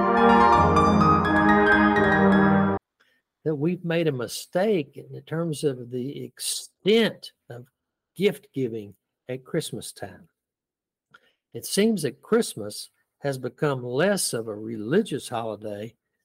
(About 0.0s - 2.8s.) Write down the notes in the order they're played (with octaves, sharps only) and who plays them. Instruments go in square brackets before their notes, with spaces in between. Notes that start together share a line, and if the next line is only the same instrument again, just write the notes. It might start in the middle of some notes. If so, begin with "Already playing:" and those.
Already playing: [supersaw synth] G3 A#3 F4 A#4 D5 [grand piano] C6
[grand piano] G#5
A#5
C6
[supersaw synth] F2 D#3 G#3 [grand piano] D6
[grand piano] D6
D#6
[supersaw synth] G#3 D#4 G#4 [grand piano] G#6
[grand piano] G#6
A#6
G6
G#6
[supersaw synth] G2 D#3 G3 [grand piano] A#6
[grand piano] G#6
A#6
G#6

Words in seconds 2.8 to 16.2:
that we've made a mistake in terms of the extent of gift giving at Christmas time. It seems that Christmas has become less of a religious holiday